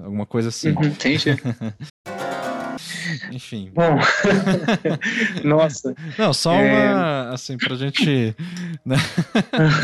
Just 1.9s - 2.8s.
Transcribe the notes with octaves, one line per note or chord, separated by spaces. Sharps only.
F3 G3 F#4 C5
C#4 D4 E4 F4 A#4 D5
G3 D#4 G5 A#5 C6
A3 A#3 C4 D4 E4 F#4
E3 A#4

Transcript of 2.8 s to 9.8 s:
Enfim. Bom. Nossa. Não, só é... uma, assim, pra gente né?